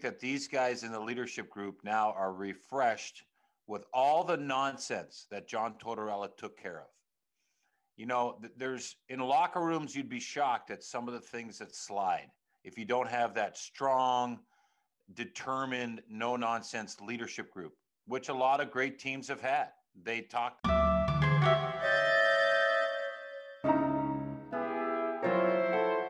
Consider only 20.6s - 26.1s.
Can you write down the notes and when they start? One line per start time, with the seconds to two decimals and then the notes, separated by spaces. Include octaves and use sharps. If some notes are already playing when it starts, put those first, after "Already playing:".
20.64 D2 F#3 A#3 E5 D6
21.08 D3 E3 D6
21.22 G#4 C5
21.42 F#4 G4 E5
21.82 C#5 D#5 E5 G6 A6
23.64 C#2 C#4 D#4 E4 A#5
24.53 B3 E4 G4 G#4 E5
25.23 F#3 E4 F4 A#4 C5 C#5
25.73 A4 F#5